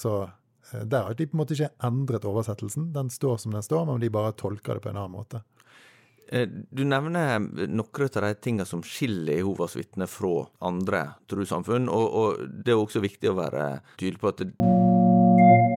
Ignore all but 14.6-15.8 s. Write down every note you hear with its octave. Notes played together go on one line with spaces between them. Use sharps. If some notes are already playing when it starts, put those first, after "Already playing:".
Already playing: A#2 F#3 A#3
F5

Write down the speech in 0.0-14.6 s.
så der har de på en måte ikke endret oversettelsen. Den står som den står, men de bare tolker det på en annen måte. Du nevner noen av de tingene som skiller Jehovas vitner fra andre trossamfunn. Og, og, det er også viktig å være tydelig på at